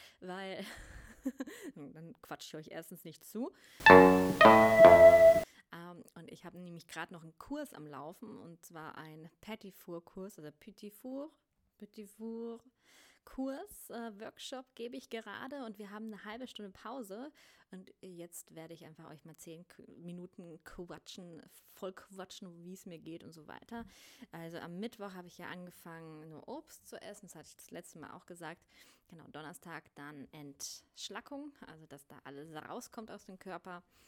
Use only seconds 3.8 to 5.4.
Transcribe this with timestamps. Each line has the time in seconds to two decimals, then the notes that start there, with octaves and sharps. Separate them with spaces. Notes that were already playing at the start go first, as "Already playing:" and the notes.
3.86 F#2 A5
4.41 A2 D#5 E5
4.85 F2